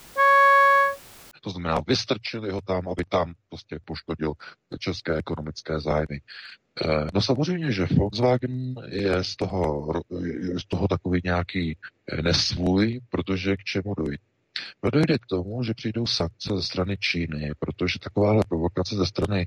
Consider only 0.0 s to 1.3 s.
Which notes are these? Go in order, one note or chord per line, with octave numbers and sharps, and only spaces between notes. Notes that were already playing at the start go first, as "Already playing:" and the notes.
C#5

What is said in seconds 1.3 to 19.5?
To znamená, vystrčili ho tam, aby tam prostě poškodil české ekonomické zájmy. Eh, no samozřejmě, že Volkswagen je z toho, z toho takový nějaký eh, nesvůj, protože k čemu dojde? No dojde k tomu, že přijdou sankce ze strany Číny, protože takováhle provokace ze strany